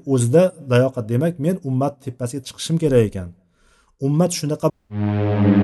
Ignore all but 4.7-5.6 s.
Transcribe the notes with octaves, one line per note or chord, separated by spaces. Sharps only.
G#2
G2